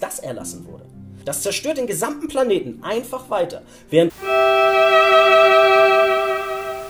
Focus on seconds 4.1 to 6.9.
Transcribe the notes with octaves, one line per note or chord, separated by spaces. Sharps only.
G4 E5